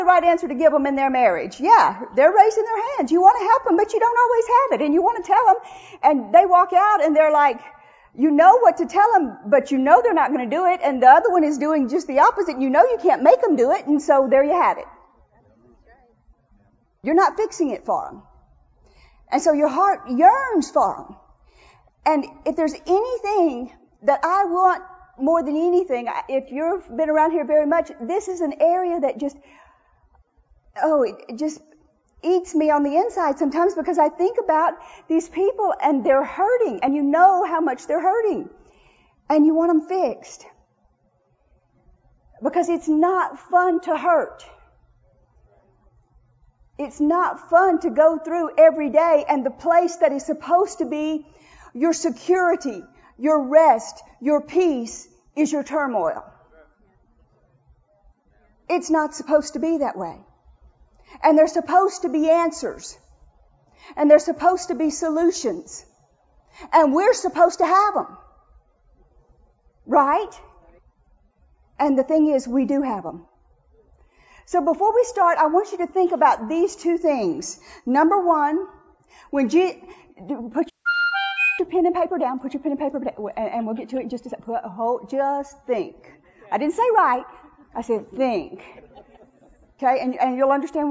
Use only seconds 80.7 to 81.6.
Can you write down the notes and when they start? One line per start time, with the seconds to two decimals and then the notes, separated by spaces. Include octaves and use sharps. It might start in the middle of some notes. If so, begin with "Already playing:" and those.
80.86 F6
81.14 G5
81.37 D#7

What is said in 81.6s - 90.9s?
your pen and paper down, put your pen and paper down, and we'll get to it in just a second. Put, hold, just think. I didn't say right. I said think. Okay, and, and you'll understand